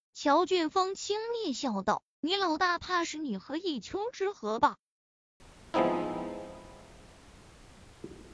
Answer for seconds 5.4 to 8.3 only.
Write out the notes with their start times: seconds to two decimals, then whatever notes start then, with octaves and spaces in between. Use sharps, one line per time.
5.74 F3 G#3 B3 C4 D#4 E4